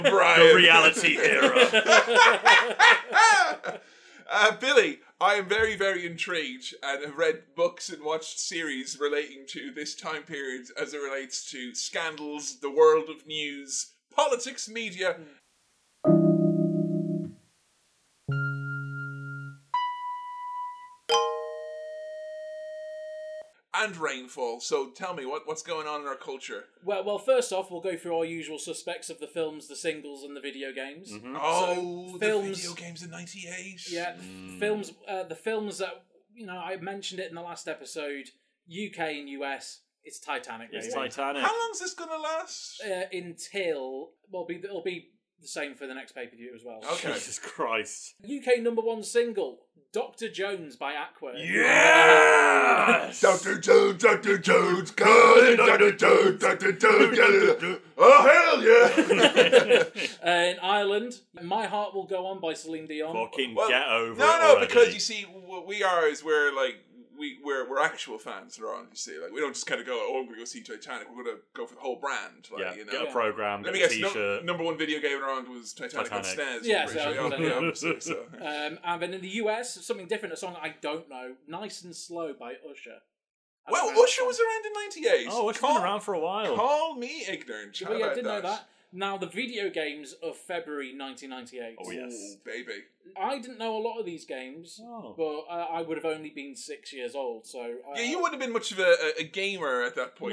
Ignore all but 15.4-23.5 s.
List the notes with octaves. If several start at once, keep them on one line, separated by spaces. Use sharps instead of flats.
E3 G3 D4 E4 F4 D#5
C#3 F6
B5
A#4 D#5 G#5 C6